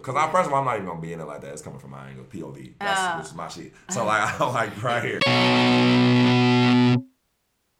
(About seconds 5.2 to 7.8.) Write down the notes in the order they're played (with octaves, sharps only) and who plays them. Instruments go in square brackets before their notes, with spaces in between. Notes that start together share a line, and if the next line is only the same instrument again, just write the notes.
[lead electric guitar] B2 C#5